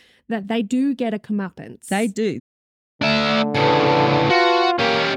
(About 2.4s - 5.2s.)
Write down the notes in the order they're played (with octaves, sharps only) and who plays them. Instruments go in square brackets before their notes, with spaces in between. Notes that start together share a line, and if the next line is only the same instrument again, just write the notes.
[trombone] D3 [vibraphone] A3 [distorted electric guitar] D4 E5
[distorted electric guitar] A2 C#3 [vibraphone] B4 A5
[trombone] F4 [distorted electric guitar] F#4
[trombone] A#3 [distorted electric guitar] C#4 G4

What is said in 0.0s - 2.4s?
that they do get a comeuppance. they do.